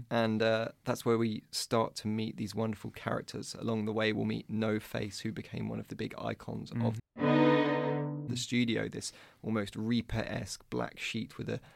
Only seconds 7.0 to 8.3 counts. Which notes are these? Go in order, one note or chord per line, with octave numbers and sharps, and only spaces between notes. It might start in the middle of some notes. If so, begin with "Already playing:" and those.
D3 B3 D#4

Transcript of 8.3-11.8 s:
the Mhm. studio, this almost Reaper esque black sheet with a,